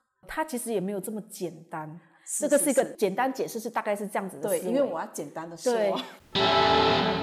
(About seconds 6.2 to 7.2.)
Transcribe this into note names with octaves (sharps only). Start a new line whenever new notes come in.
G3 C#4 A4 E5